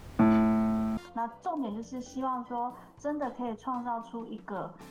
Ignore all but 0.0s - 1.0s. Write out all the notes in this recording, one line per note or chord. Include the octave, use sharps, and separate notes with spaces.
A2